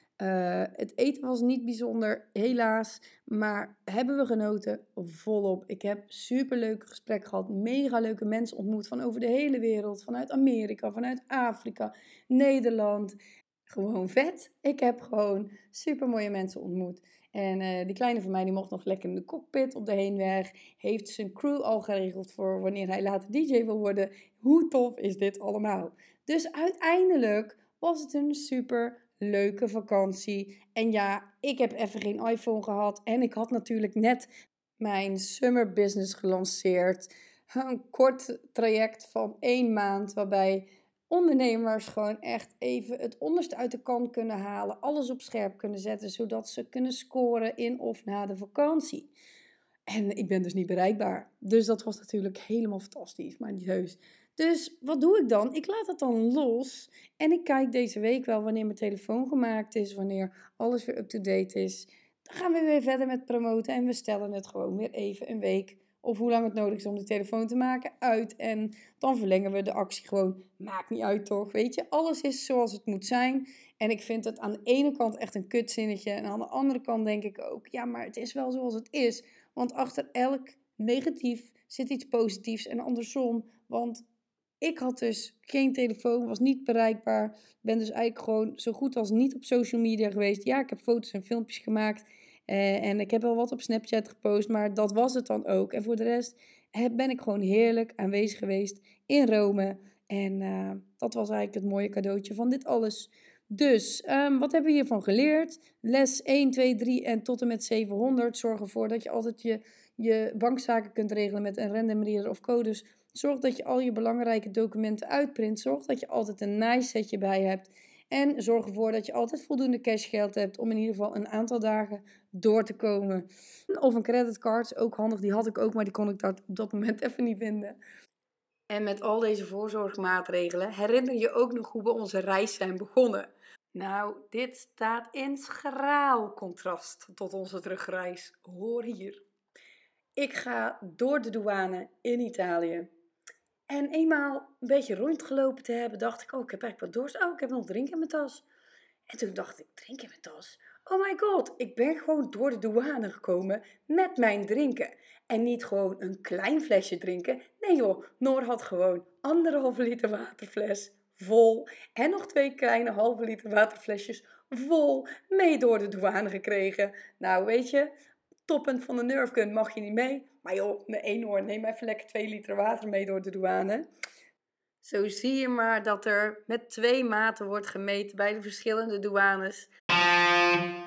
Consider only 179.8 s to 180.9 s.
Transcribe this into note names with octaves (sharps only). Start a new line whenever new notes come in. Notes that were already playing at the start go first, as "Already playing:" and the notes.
F3